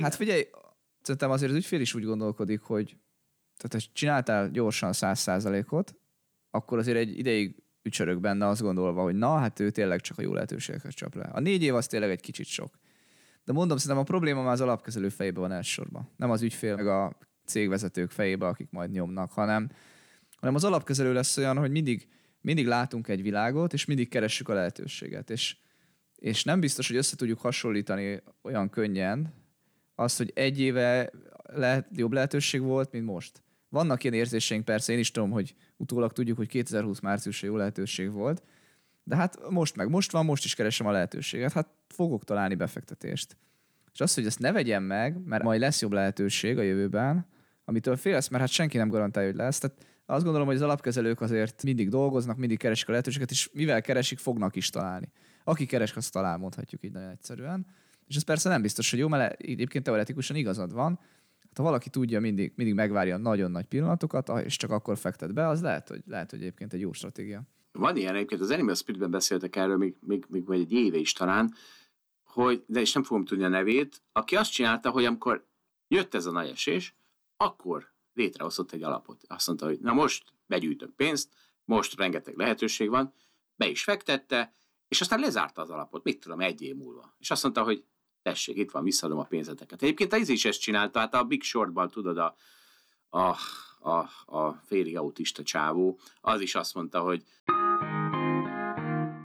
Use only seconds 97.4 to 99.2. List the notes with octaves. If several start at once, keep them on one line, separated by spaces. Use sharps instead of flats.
G#3 F4 D#6
D#3 G#3 D#4
D#3 G#3 C4 F4 C6
G#3 F4
D#3 A#3 F4